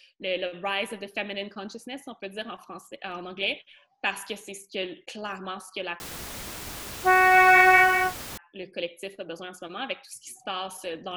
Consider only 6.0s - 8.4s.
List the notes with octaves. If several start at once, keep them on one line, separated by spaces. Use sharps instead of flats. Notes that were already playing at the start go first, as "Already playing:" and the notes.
F#4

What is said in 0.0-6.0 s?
le, rise of the feminine consciousness, on peut dire en français, en anglais, parce que c'est clairement ce que